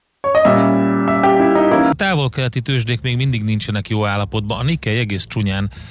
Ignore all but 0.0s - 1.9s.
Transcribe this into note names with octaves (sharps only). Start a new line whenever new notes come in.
C#5
D#5
A#2 G3 C#4 E5
E5
G4
E4
D#4
E3 A#3 C#4 E4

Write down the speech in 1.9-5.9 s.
távol-keleti tőzsdék még mindig nincsenek jó állapotban. A Nikkei egész csúnyán